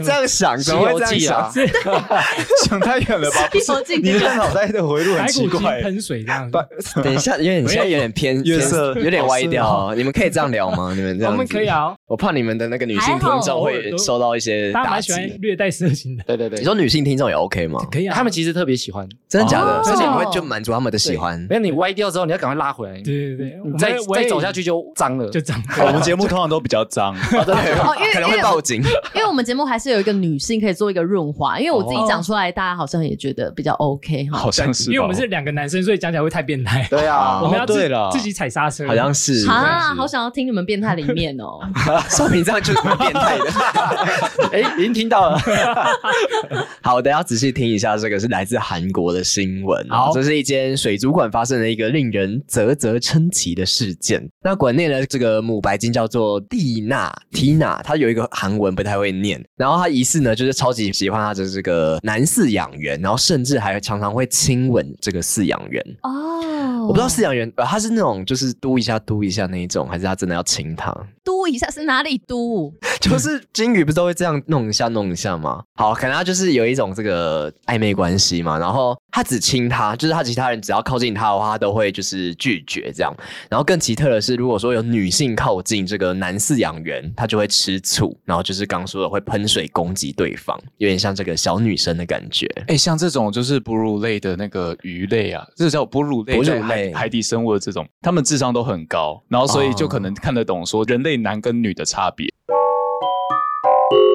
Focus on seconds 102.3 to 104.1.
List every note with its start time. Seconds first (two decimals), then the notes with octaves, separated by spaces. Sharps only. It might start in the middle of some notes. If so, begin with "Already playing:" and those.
102.49 B4 D5 G#5 A5 C#6
103.01 C#5 F#5 B5 G7
103.30 D6 D#6 A6
103.64 C5 D5 F#5 G5 B5 C6
103.91 F#4 G#4 C5 C#6 F7 F#7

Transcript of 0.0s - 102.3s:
这样想？怎么会这样想西游记啊？想太远了吧？不是西游记你的脑袋的回路很白骨精奇怪。喷水这样子。等一下，因为你现在有点偏月色有点歪掉哦。你们可以这样聊吗？你们这样我们可以，啊，我怕你们的那个女性听众会受到一些打击大家蛮喜。欢略带色情的，对对对你，说女性听众也 OK 吗？可以啊。他们其实特别喜欢，真的假的？哦而且你会就满足他们的喜欢没。有你歪掉之后，你要赶快拉回来，对对对，你再再走下去就脏了。就脏了。我们节目通常都比较脏， 哦，因为可能因为会报警。因为我们节目还是有一个女性可以做一个润滑，因为我自己哦讲出来，大家好像也觉得比较 OK 哈。好像是，因为我们是两个男生，所以讲起来会太变态。对啊，我们要自对了自己踩刹车。好像是，啊，好想要听你们变态的一面哦。少平这样就是蛮变态的。哎，已经听到了，好的，要仔细听一下，这个是来自韩国的新闻哦好。这是一间水族馆发生了一个令人啧啧称奇的事件。那馆内的这个母白金叫做蒂娜 Tina，她有一个韩文不太会念，然后他疑似呢就是超级喜欢他的这个男饲养员，然后甚至还常常会亲吻这个饲养员。哦，我不知道饲养员，呃，他是那种就是嘟一下嘟一下那一种，还是他真的要亲他？嘟一下是哪里嘟？就是金鱼不是都会这样弄一下弄一下吗？好，可能他就是有一种这个暧昧关系嘛，然后他只亲他，就是他其他人只要靠近他的话，他都会就是拒绝这样。然后更奇特的是，如果说有女性靠近这个男饲养员，他就会吃醋，然后就是刚说的会喷水攻击对方，有点像这个小女生的感觉。哎、像这种就是哺乳类的那个鱼类啊，这叫哺乳类，哺乳类海底生物的这种，他们智商都很高，然后所以就可能看得懂说人类男跟女的差别。